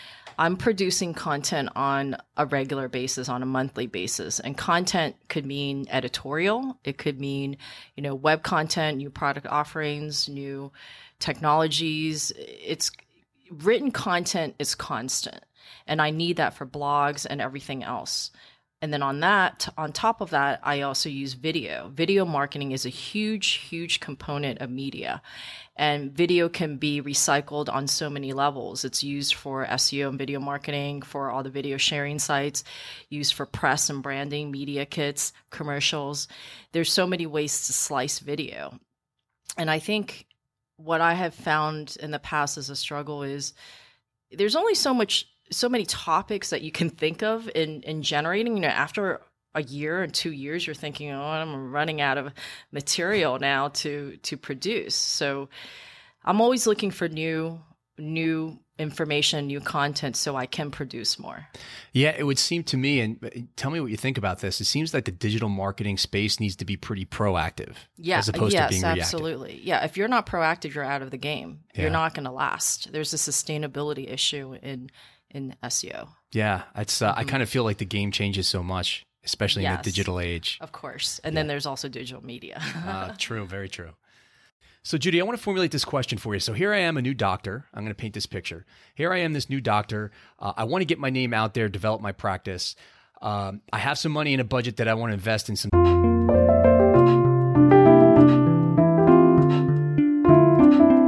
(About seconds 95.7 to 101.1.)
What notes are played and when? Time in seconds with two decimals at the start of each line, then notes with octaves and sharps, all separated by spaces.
95.72 F2 F4
96.04 A#3
96.29 D5
96.34 F2 C5
96.49 E5
96.64 A#3 C5
96.80 G4
96.94 C3 F4
97.25 C3
97.55 C3 D4
97.71 G4
97.86 A#3 E4
98.01 E4
98.16 C3 D4
98.46 E3
98.78 E3 E4
98.98 G4
99.07 C4 F4
99.38 D3
99.68 D3
99.98 D4
100.25 F4
100.28 D3 E4
100.59 C4 D4
100.79 E4
100.90 C4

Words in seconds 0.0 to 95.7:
I'm producing content on a regular basis, on a monthly basis. And content could mean editorial. It could mean, you know, web content, new product offerings, new technologies. It's written content is constant. And I need that for blogs and everything else. And then on that, on top of that, I also use video. Video marketing is a huge, huge component of media. And video can be recycled on so many levels. It's used for SEO and video marketing, for all the video sharing sites, used for press and branding, media kits, commercials. There's so many ways to slice video. And I think what I have found in the past as a struggle is there's only so much so many topics that you can think of in in generating. You know, after a year and two years, you're thinking, oh, I'm running out of material now to to produce. So I'm always looking for new new information, new content so I can produce more. Yeah, it would seem to me, and uh, tell me what you think about this. It seems like the digital marketing space needs to be pretty proactive. Yeah, as opposed yes, to being reactive. absolutely. Yeah, if you're not proactive, you're out of the game. Yeah. You're not going to last. There's a sustainability issue in in SEO. Yeah, it's. Uh, mm-hmm. I kind of feel like the game changes so much, especially yes, in the digital age. Of course, and yeah. then there's also digital media. uh, true, very true. So, Judy, I want to formulate this question for you. So, here I am, a new doctor. I'm going to paint this picture. Here I am, this new doctor. Uh, I want to get my name out there, develop my practice. Um, I have some money in a budget that I want to invest in some